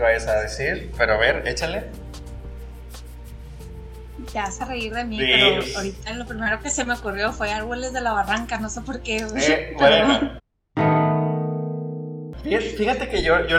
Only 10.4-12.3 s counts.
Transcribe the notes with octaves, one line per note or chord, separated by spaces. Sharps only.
D#3 A3 B3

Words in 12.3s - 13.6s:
fíjate que yo, yo